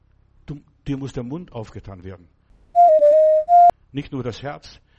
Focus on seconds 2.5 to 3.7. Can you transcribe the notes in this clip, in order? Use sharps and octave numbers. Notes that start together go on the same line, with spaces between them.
F5
D#5
D5
D#5
F5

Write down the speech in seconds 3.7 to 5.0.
Nicht nur das Herz,